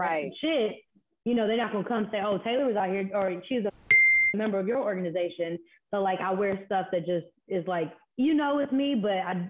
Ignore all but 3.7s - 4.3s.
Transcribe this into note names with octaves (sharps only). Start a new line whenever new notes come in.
C7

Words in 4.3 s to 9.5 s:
member of your organization. So like I wear stuff that just is like you know it's me, but I